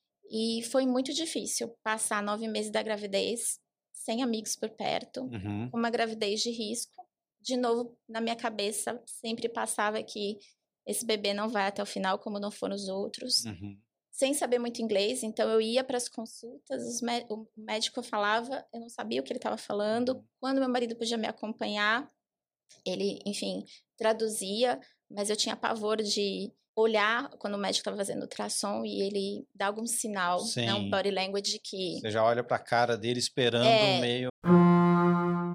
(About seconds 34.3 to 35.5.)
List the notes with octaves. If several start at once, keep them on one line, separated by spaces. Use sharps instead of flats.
F3